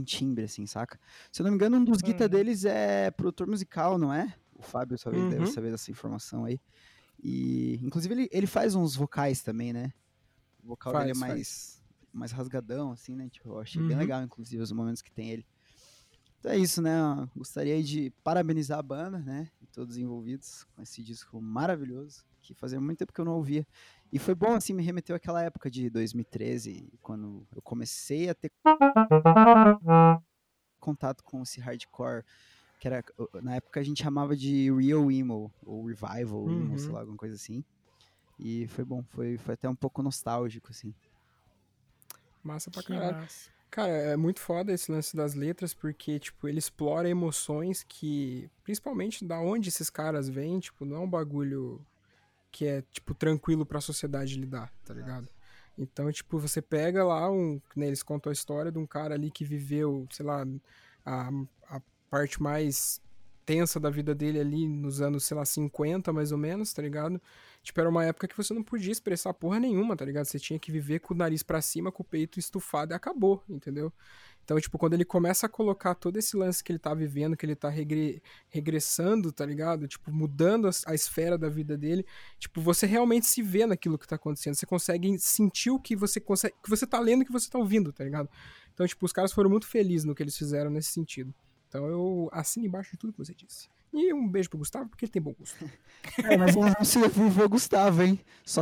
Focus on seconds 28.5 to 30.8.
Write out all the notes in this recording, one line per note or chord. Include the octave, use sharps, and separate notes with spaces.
D#4
C#4
A3
D#3
E3
A3
A#3
A3
G#3
E3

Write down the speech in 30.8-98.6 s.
contato com esse hardcore, que era, na época a gente chamava de Real Emo, ou Revival, Emo, Uhum. sei lá, alguma coisa assim. E foi bom, foi, foi até um pouco nostálgico, assim. Massa pra Que caralho. massa. Cara, é muito foda esse lance das letras, porque, tipo, ele explora emoções que, principalmente da onde esses caras vêm, tipo, não é um bagulho que é, tipo, tranquilo pra sociedade lidar, tá ligado? Então, tipo, você pega lá um. Né, eles contam a história de um cara ali que viveu, sei lá, a, a parte mais tensa da vida dele ali nos anos, sei lá, 50 mais ou menos, tá ligado? Tipo, era uma época que você não podia expressar porra nenhuma, tá ligado? Você tinha que viver com o nariz pra cima, com o peito estufado e acabou, entendeu? Então, tipo, quando ele começa a colocar todo esse lance que ele tá vivendo, que ele tá regre- regressando, tá ligado? Tipo, mudando a, esfera da vida dele, tipo, você realmente se vê naquilo que tá acontecendo. Você consegue sentir o que você consegue, que você tá lendo que você tá ouvindo, tá ligado? Então, tipo, os caras foram muito felizes no que eles fizeram nesse sentido. Então eu assino embaixo de tudo que você disse. E um beijo pro Gustavo, porque ele tem bom gosto. É, mas eu não se o Gustavo, hein? Só